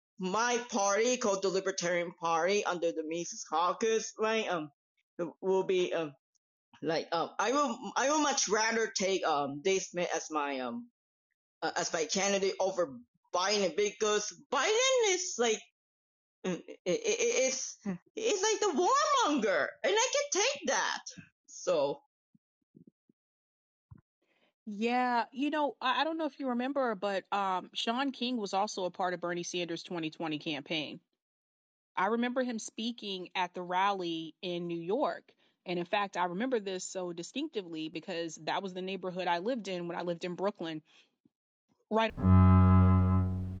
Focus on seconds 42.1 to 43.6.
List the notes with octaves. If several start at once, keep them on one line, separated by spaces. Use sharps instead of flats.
F#2